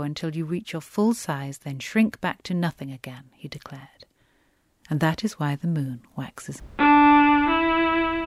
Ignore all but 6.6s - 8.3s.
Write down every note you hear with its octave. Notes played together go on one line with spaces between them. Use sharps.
D4
E4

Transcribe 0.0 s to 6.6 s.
until you reach your full size, then shrink back to nothing again, he declared. And that is why the moon waxes